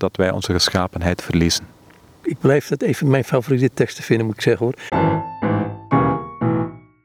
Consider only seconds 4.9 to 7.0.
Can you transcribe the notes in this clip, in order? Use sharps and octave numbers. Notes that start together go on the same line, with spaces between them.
G#1 F#2 E3 A5
A1 G#2 E3
E1 D#2 C#3 E3 C#6
B1 A2 E3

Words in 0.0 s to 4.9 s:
dat wij onze geschapenheid verliezen. Ik blijf het even mijn favoriete tekst te vinden, moet ik zeggen hoor.